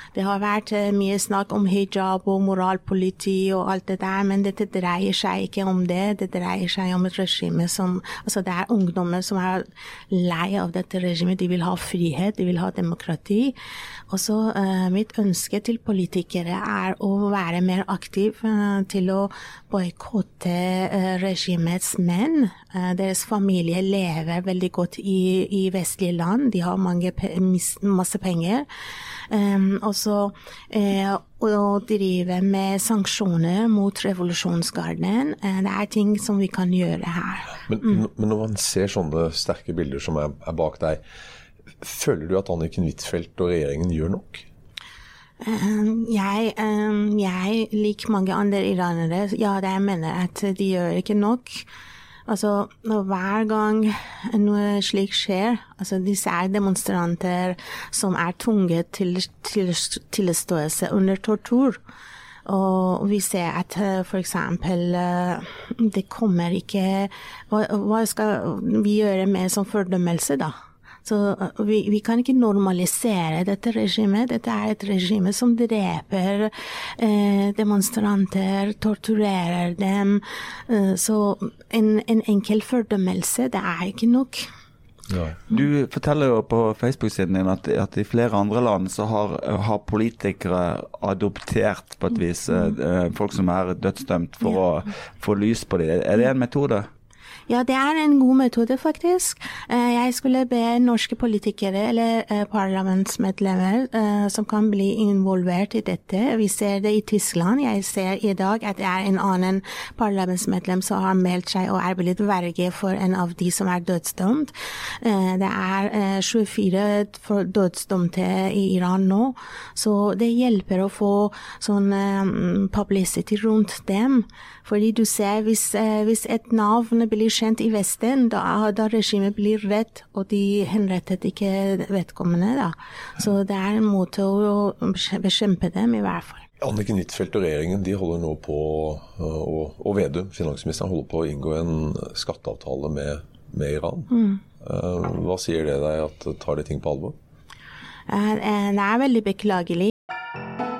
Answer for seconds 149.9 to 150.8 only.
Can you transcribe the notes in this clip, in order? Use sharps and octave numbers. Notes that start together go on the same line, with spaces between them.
F#5 A#5 F6 A6 D7
F1 E7
B3 A4 E5 F#5 G#5